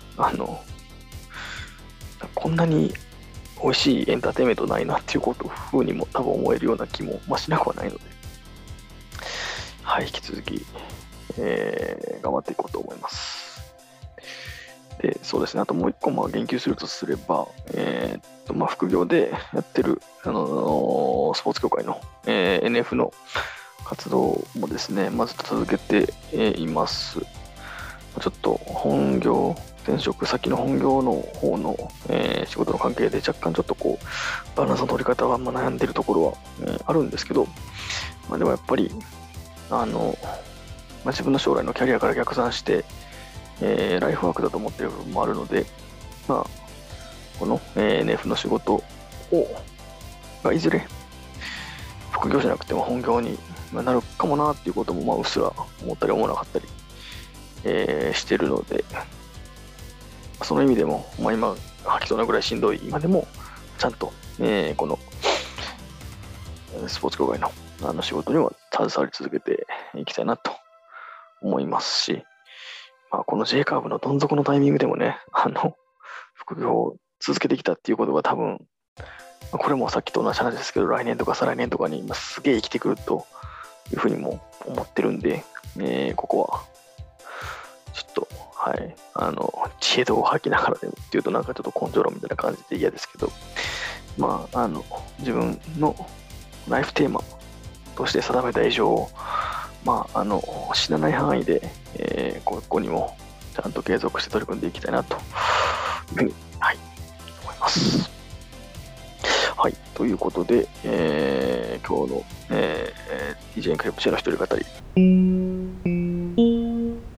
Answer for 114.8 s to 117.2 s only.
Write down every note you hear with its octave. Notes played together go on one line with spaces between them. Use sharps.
F#3
F3
A#3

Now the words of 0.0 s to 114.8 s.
あの、こんなに美味しいエンターテインメントないなっていうこと風にも多分思えるような気も、まあ、しなくはないので、はい、引き続き、えー、頑張っていこうと思います。で、そうですね、あともう一個、まあ、言及するとすれば、えー、っと、まあ、副業でやってる、あのスポーツ協会の、えー、NF の 活動もですね、まず続けています。ちょっと本業転職先の本業の方の、えー、仕事の関係で若干ちょっとこう、バランスの取り方はあんま悩んでるところは、え、あるんですけど、まあでもやっぱり、あの、まあ、自分の将来のキャリアから逆算して、えー、ライフワークだと思ってる部分もあるので、まあ、この、え NF の仕事を、がいずれ、副業じゃなくても本業になるかもなっていうことも、まあ、うっすら思ったり思わなかったり、えー、してるので、その意味でも、まあ、今、吐きそうなぐらいしんどい今でも、ちゃんと、えー、この、スポーツ協会のあの仕事には携わり続けていきたいなと思いますし、まあ、この J カーブのどん底のタイミングでもね、あの、副業を続けてきたっていうことが多分、これもさっきと同じ話ですけど、来年とか再来年とかに今すげえ生きてくるというふうにも思ってるんで、えー、ここは、はい、あの、知恵度を吐きながらでもっていうとなんかちょっと根性論みたいな感じで嫌ですけど、まあ、あの、自分のライフテーマとして定めた以上、まあ、あの、死なない範囲で、えー、ここにもちゃんと継続して取り組んでいきたいなと。いうふうに、はい、思います。はい、ということで、えー、今日の、えー、DJ クレプチェの一人語り